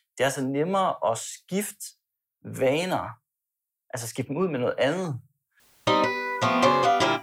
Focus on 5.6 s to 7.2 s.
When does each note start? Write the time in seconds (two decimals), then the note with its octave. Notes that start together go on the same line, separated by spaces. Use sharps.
5.87 G3 C4 D#4 D#5
6.04 B4
6.42 F3 A3 B3 C4
6.62 F#2 C#3 B3 G#4 C5 D5
6.83 G3 B3 D5 F5
7.00 A#2 D3 G3 A#3 E4